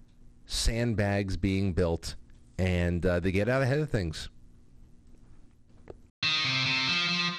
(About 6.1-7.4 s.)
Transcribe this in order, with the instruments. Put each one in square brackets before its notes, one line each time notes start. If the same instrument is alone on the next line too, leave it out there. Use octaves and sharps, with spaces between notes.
[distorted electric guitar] D#3
C3
C3
F3
F3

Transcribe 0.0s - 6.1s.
sandbags being built, and uh, they get out ahead of things.